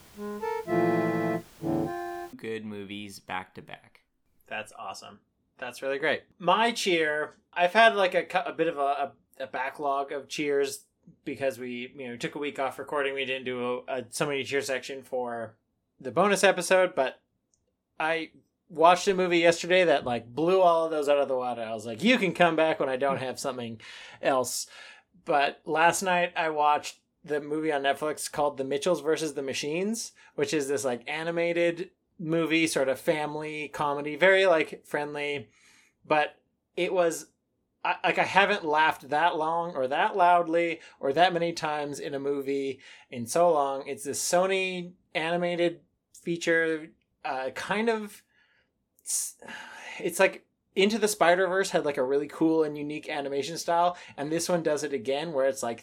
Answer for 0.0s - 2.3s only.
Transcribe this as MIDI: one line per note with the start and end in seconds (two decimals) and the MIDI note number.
0.16 0.37 56
0.41 0.58 69
0.41 0.58 70
0.41 0.58 81
0.67 1.35 46
0.67 1.35 52
0.67 1.35 53
0.67 1.35 57
0.67 1.35 65
0.67 1.35 76
1.61 1.84 40
1.61 1.84 45
1.61 1.84 50
1.61 1.84 52
1.85 2.24 65
1.85 2.24 79